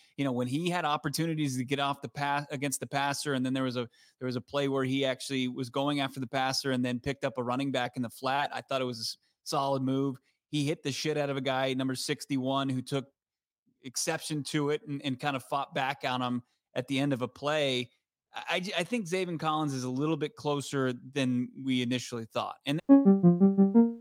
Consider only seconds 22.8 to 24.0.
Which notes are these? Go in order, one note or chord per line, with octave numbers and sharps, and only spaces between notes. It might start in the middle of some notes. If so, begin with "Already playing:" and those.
C#4
G3
F3
G3
G3
A#3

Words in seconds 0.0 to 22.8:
you know, when he had opportunities to get off the pass against the passer, and then there was a there was a play where he actually was going after the passer and then picked up a running back in the flat. I thought it was a solid move. He hit the shit out of a guy, number 61, who took exception to it and, and kind of fought back on him at the end of a play. I, I think Zaven Collins is a little bit closer than we initially thought, and